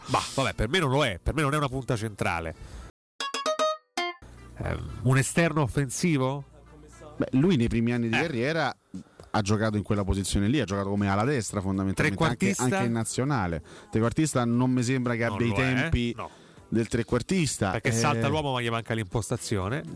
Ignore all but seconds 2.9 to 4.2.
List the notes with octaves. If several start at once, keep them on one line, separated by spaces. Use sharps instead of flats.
C#5
C#5
D#5
D#5
F4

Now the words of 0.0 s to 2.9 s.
Bah, vabbè, per me non lo è. Per me non è una punta centrale.